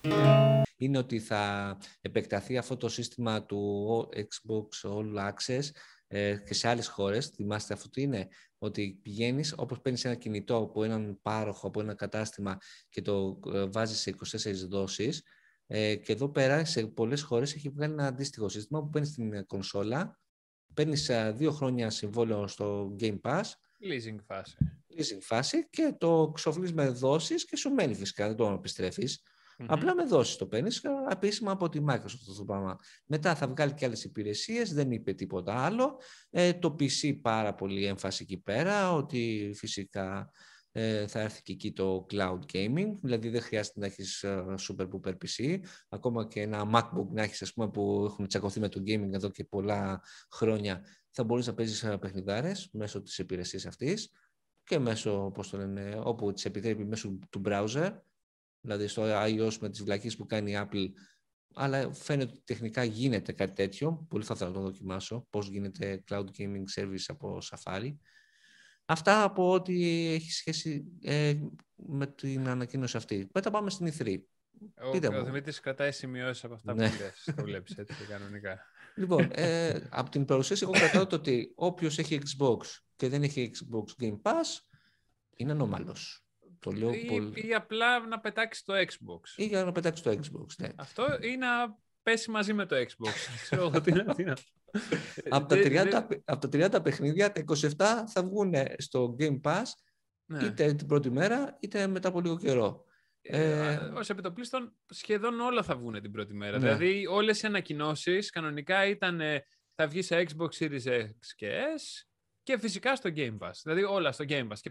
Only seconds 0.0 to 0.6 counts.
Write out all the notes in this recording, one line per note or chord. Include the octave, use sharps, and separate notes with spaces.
D#3
G#3
C#3
A3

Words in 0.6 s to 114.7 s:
είναι ότι θα επεκταθεί αυτό το σύστημα του Xbox All Access ε, και σε άλλες χώρες. Θυμάστε αυτό τι είναι, ότι πηγαίνεις, όπως παίρνεις ένα κινητό από έναν πάροχο, από ένα κατάστημα και το ε, βάζεις σε 24 δόσεις, ε, και εδώ πέρα σε πολλές χώρες έχει βγάλει ένα αντίστοιχο σύστημα που παίρνεις την ε, κονσόλα, παίρνεις α, δύο χρόνια συμβόλαιο στο Game Pass, Leasing φάση. leasing φάση και το ξοφλείς με δόσεις και σου μένει φυσικά, δεν το επιστρέφεις. Μμμ. Απλά με δόσεις το παίρνεις ε, επίσημα από τη Microsoft αυτό το πράγμα. Μετά θα βγάλει και άλλες υπηρεσίες, δεν είπε τίποτα άλλο. Ε, το PC πάρα πολύ έμφαση εκεί πέρα, ότι φυσικά ε, θα έρθει και εκεί το cloud gaming, δηλαδή δεν χρειάζεται να έχεις ε, super duper PC, ακόμα και ένα MacBook να έχεις ας πούμε που έχουν τσακωθεί με το gaming εδώ και πολλά χρόνια, θα μπορείς να παίζεις ε, παιχνιδάρες μέσω της υπηρεσίας αυτής και μέσω, πώς το λένε, όπου τις επιτρέπει μέσω του browser, δηλαδή στο iOS με τις βλακίες που κάνει η Apple, αλλά φαίνεται ότι τεχνικά γίνεται κάτι τέτοιο, πολύ θα ήθελα να το δοκιμάσω, πώς γίνεται cloud gaming service από Safari. Αυτά από ό,τι έχει σχέση ε, με την ανακοίνωση αυτή. Μετά πάμε στην E3. Ο, Πείτε ο μου. Δημήτρης κρατάει σημειώσεις από αυτά Ναι. που λες. Το βλέπεις έτσι κανονικά. Λοιπόν, ε, από την παρουσίαση εγώ κρατάω το ότι όποιος έχει Xbox και δεν έχει Xbox Game Pass είναι ανώμαλος. Το λέω ή, πολύ. ή απλά να πετάξει το Xbox. Ή για να πετάξει το Xbox, ναι. Αυτό ή να πέσει μαζί με το Xbox. Δεν Ξέρω εγώ τι να... τι να- από, τα Δεν- 30, δεν- παι- από τα 30 παιχνίδια, τα 27 θα βγουν στο Game Pass ναι. είτε την πρώτη μέρα, είτε μετά από λίγο καιρό. Ε, Ε, Ω επιτοπλίστων σχεδόν όλα θα βγουν την πρώτη μέρα. Ναι. Δηλαδή όλες οι ανακοινώσεις κανονικά ήταν ε, θα βγει σε Xbox Series X και S και φυσικά στο Game Pass. Δηλαδή όλα στο Game Pass και